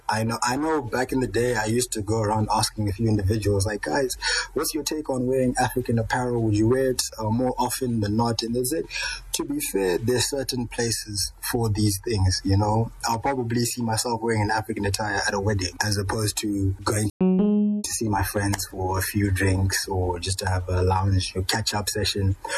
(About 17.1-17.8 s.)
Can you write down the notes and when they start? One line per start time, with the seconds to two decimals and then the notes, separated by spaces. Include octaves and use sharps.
17.21 F#3
17.39 G#3